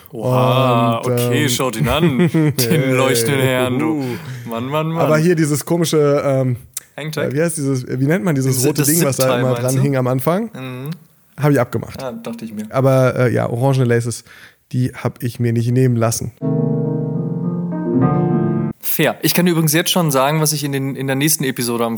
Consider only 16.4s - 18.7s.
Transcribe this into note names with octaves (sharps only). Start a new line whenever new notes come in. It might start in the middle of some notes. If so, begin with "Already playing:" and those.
Already playing: C3 D#3 A3
A#2
D#4
F3
F3
D#4
A#2
C3
A#2 D3 F3
A2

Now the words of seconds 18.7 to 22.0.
Fair. Ich kann übrigens jetzt schon sagen, was ich in, den, in der nächsten Episode am